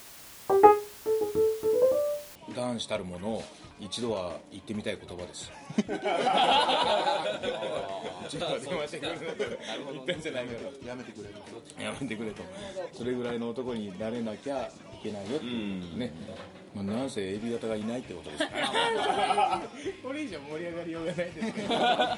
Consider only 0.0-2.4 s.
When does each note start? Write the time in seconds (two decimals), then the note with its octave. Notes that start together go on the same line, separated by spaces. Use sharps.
0.50 G4
0.63 G#4
1.06 A4
1.21 G#4
1.35 A4
1.63 A4
1.73 B4
1.82 C5
1.91 D5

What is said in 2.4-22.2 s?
男子たるもの一度は言ってみたい言葉です。うちには電話してくる？なと言ったんじゃないかとやめてくれる？やめてくれと。それぐらいの男になれなきゃいけないよっていう。ね、まあ、なんせ AB 型がいないってことですから。これ以上盛り上がりようがないですけど。